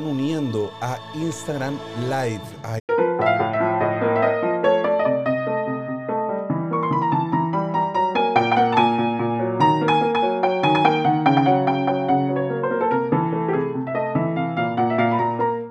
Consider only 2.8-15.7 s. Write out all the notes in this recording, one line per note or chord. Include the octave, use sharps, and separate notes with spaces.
A#4
F3 B4
A2 E5
F5
A2
E5
F3
A2 D#5
A#3
E5
A#3 D#5
F3
A3 C#5
A3 D5
D#5
C3 D5
C3 D#5
A3
C3
C3
A3
G3
E3
A#3 C#6
C6
E3 B5
A#5
E3 A5
E3 A#5
G3 B5
G3 A#5
F#3 A#5
A#3 G#5
A#2 G5
G5
A#3 F#5
A5
A#2 G#5
A#2
A#2
F#3
D#3 A#5
A#3
G#5
A#3
G#5
F#3
F#3 G5
D#3 G#5
G#5
A#3 G5
D#3 F#5
C#3 G5
G5
F#3 F#5
C#3 G5
F#3 G5
C#3 F#5
F#3
C#5
A#3
C5
A#3
A4
C3 A#4
E3 A4
A3
G4
C3 G#4
C3
E5
A3 D#5
E3 E5
C3 F5
A#2 F5
A#2 F#5
E5
A#2 F5
B5
A#2 A#5
A#3 A#5